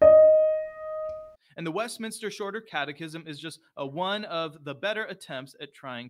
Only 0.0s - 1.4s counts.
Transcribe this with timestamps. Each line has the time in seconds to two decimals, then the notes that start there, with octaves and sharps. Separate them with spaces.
0.02 D#5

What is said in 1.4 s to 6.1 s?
And the Westminster Shorter Catechism is just a one of the better attempts at trying